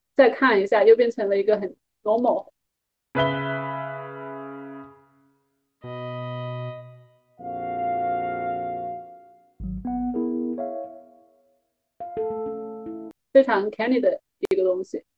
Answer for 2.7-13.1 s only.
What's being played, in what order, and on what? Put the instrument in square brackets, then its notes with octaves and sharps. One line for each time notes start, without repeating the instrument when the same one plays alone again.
[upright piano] C#3 B4 E5 G7
[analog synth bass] B2 [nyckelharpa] D#5 B5
[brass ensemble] A#1 F2 F#4 F5
[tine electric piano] G#1 F#3
B3 F#5
B3 E4 G#4 A#4
C#5 E5 F5
[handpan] F5
A4
A3
C#4
E4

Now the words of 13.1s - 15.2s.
非常 canny 的 一个东西。